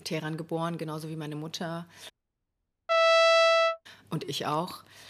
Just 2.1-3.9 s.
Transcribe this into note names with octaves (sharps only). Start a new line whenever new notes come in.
E5